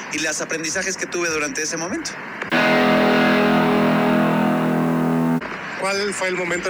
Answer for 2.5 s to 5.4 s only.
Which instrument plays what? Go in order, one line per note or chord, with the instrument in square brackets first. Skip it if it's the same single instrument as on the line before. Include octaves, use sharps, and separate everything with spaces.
[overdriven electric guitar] E2 G#3